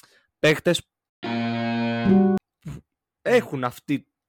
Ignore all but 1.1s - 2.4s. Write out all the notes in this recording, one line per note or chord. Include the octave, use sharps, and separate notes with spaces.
A#2 F4
G3 F#4